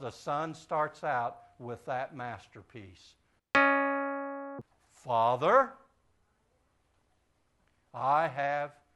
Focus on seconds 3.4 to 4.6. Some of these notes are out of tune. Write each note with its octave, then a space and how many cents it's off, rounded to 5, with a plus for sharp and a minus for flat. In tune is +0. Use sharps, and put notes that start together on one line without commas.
C#4 +0 D#5 -15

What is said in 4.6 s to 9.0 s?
Father, I have,